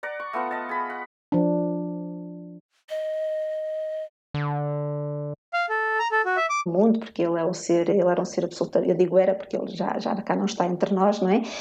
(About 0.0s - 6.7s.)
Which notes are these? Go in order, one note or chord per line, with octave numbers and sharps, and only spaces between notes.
D5 F#5 A#5
C#6
A3 B3 F4 F#5
D#5 A5
G#4 B5
F#5
F3 D4
D#5
D3
F5
A4
A#5
A4
F#4
E5
D6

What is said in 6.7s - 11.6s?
mundo, porque ele é um ser, ele era um ser absoluto, eu digo era porque ele já, já cá não está entre nós, não é?